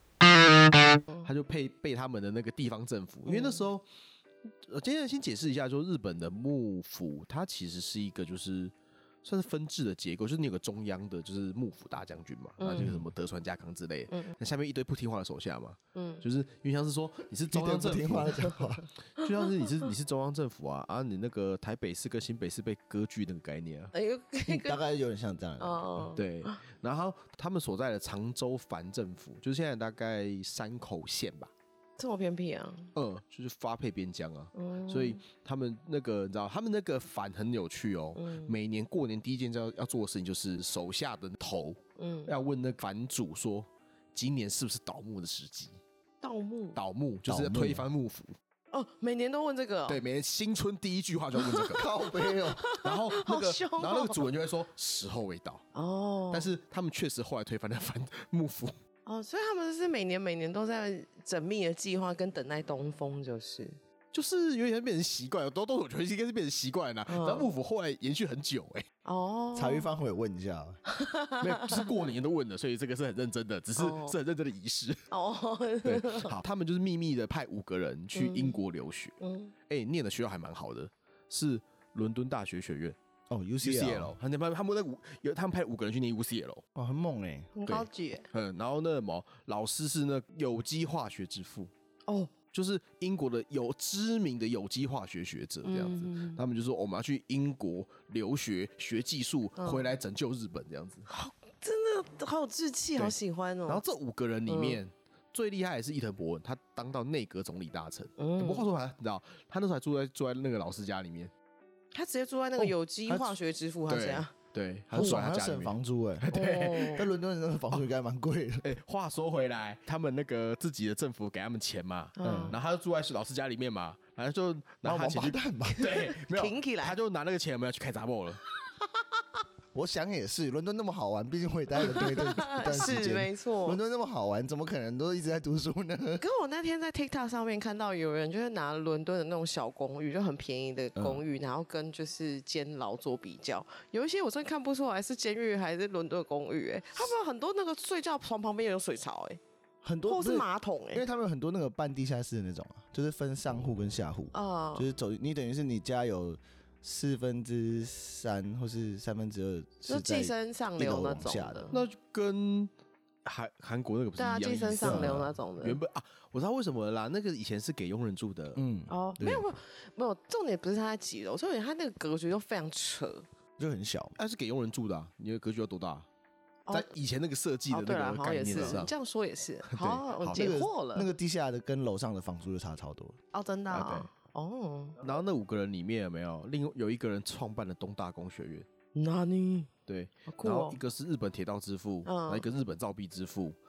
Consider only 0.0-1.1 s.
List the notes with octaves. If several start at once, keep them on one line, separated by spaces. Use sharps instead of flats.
F3
E3
D#3
D3